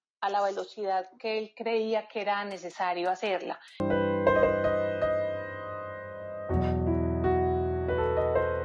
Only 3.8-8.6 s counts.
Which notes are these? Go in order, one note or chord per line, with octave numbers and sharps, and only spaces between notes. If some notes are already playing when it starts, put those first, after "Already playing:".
Already playing: G2 E3 G3 C5
B4
C5
D#5
C5
D#5
D#5
E2 B2 F#3 F#4
E4
F#4
B4
A4
D#5
C5